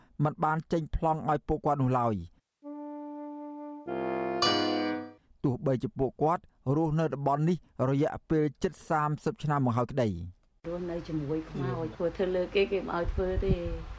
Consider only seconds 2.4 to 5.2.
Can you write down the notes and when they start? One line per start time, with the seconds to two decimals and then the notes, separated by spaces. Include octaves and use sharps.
2.65 D4
3.87 C2 F4
4.42 G#2 B3 B4 D5 D6